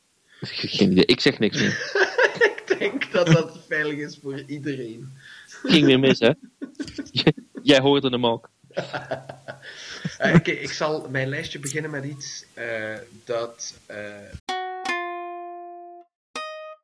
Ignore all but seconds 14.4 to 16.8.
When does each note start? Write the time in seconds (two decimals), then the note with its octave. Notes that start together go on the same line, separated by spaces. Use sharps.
14.49 F#4
14.85 F4 F#4
16.35 D#5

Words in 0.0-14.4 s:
Geen idee, ik zeg niks meer. Ik denk dat dat veilig is voor iedereen. Ging weer mis, hè? Jij hoorde hem ook. Eh, Oké, ik zal mijn lijstje beginnen met iets eh, dat, eh,